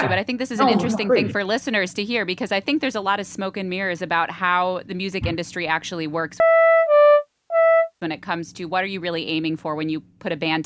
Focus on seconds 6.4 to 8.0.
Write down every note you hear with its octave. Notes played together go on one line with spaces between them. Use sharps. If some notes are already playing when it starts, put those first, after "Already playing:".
Already playing: E5
D5
E5